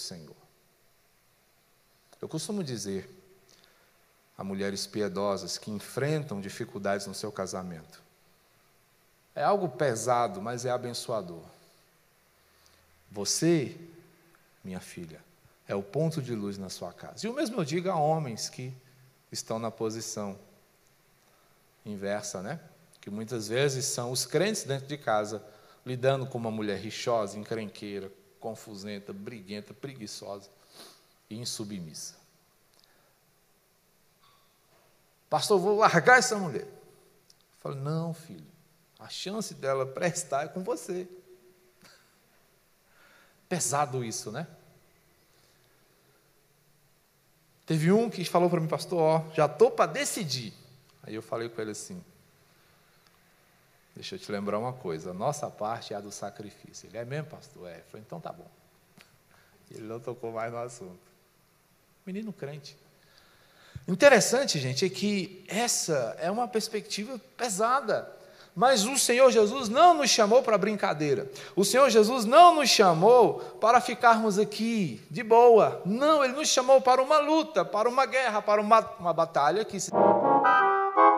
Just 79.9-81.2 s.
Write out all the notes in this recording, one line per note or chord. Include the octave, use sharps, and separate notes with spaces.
A#2 E3 G3 G#3 A#3
D3 F3 A#3 C#4
G5 B5 D#6 E6 F#6 G6
G4
E4 G#4 C5 F#5 C#6